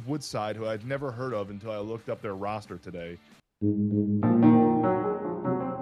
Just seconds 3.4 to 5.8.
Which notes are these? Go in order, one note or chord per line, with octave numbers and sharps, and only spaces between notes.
G#2
G#2
A#2 F3
D#3
D#3
F#3
G#3
F3
C3 F#3
C4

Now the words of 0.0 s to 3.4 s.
Woodside, who I'd never heard of until I looked up their roster today,